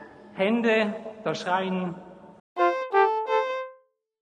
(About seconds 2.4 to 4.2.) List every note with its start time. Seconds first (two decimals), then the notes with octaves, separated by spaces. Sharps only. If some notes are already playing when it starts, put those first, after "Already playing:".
2.58 F4 C5
2.93 G4 A4
3.28 A4 C5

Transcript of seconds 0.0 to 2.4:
Hände, da schreien